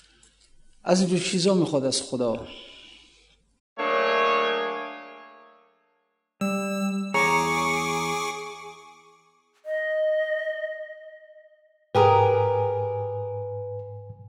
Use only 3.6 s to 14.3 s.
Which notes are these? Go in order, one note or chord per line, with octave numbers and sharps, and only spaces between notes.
F#3 A3 A#3 D4 G#4 C#5
G3 E6
E2 G#4 C#5 A#5 C#6 D6
D#5
G#2 G4 G#4 A#4 B4 G#5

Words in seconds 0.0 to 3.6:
از اینجور چیزا می‌خواد از خدا.